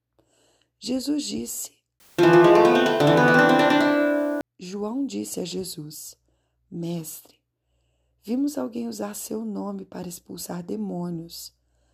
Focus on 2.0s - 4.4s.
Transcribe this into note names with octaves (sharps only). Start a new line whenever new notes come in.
E3 F3
F3
G#3
A3
B3
C4
A3
D3
E3
B3
E4
C4 D4
C4
D4
D4
E4